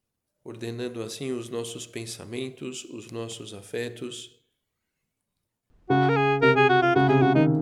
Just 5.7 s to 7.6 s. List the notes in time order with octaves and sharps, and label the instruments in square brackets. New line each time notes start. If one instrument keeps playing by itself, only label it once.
[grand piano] C#3 [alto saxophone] F#4
[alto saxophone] A#4
G#4
[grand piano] C3 [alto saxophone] A#4
[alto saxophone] G#4
F#4
F4
[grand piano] C#3 [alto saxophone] F#4
[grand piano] C3 [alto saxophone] G#4
[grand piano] C#3 [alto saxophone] F#4
[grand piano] D#3 [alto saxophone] D#4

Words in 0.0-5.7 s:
ordenando assim os nossos pensamentos, os nossos afetos.